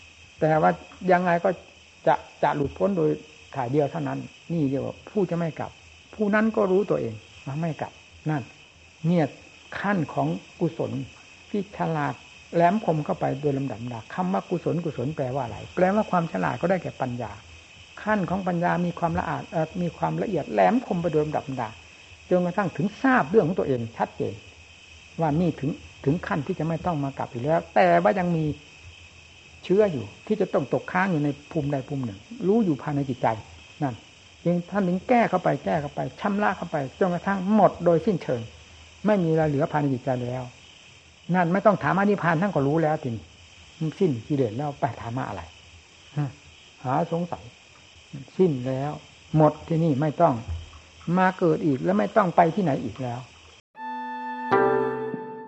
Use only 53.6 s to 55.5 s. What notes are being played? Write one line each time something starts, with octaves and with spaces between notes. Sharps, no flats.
B3 A5
C2 G3 G4 A4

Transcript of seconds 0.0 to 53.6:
แต่ว่ายังไงก็จะจะหลุดพ้นโดยถ่ายเดียวเท่านั้นนี่เรียวผู้จะไม่กลับผู้นั้นก็รู้ตัวเองว่าไม่กลับนั่นเนี่ยขั้นของกุศลที่ฉลาดแหลมคมเข้าไปโดยลำดับดาคำว่ากุศลกุศลแปลว่าอะไรแปลว่าความฉลาดก็ได้แก่ปัญญาขั้นของปัญญามีความละอาดมีความละเอียดแหลมคมไปโดยลำดับดาจนกระทั่งถึงทราบเรื่องของตัวเองชัดเจนว่านี่ถึงถึงขั้นที่จะไม่ต้องมากลับอีกแล้ว แต่ว่ายังมีเชื้ออยู่ ที่จะต้องตกค้างอยู่ในภูมิใดภูมิหนึ่ง รู้อยู่ภายในจิตใจนั่นยังท่านถึงแก้เข้าไปแก้เข้าไปชำระเข้าไปจนกระทั่งหมดโดยสิ้นเชิงไม่มีอะไรเหลือภายในจิตใจแล้วนั่นไม่ต้องถามอนิพานท่านก็รู้แล้วทีนี้สิ้นกิเลสแล้วไปถามมาอะไรหาสงสัยสิ้นแล้วหมดที่นี่ไม่ต้องมาเกิดอีกแล้วไม่ต้องไปที่ไหนอีกแล้ว